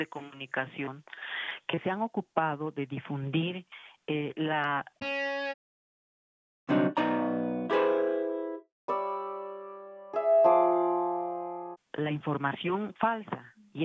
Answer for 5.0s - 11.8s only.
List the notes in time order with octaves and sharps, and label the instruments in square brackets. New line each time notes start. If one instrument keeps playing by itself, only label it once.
[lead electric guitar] C#4
[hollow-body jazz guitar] D2 C3 F#3 G3 D4 D#4
B1 B3 D#4 D5 A#5
E4 G4 G#4 B4 C5
[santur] G3 C#5 D5 E6
G#4 E5
F3 G#4 D6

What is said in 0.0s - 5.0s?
de comunicación que se han ocupado de difundir la,